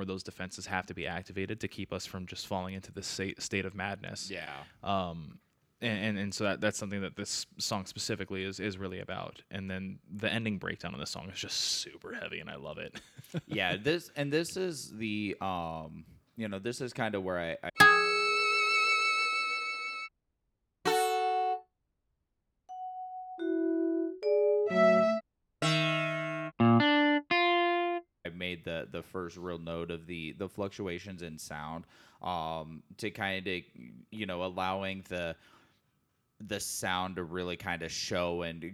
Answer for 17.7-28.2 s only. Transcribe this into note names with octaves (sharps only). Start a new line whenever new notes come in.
G#4 E6 C#7
F#4 A4
F#5
E4 F#4
G#4 D5
F#3 A3 E5
D#3 E5
A#2
D4
F4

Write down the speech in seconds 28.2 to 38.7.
I made the the first real note of the the fluctuations in sound um to kind of you know allowing the the sound to really kind of show and